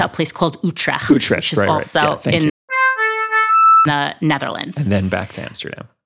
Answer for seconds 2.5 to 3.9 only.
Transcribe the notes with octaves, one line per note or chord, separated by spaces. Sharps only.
C5
A4
A4
E6